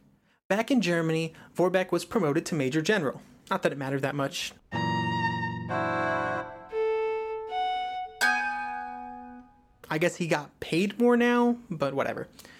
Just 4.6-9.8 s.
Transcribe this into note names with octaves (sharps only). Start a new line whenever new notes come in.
F#2 A#2 E3 A#5
D4 E4 F#4 C5
A4
F#5
B3 G#5 G6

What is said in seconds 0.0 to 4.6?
Back in Germany, Vorbeck was promoted to Major General. Not that it mattered that much.